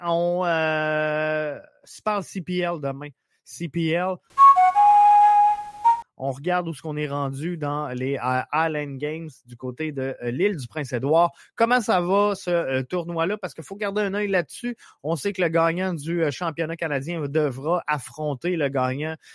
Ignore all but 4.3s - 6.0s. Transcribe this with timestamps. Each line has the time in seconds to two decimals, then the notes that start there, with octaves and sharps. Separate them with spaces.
4.38 C#6
4.56 F#5
4.75 G#5
5.85 A#5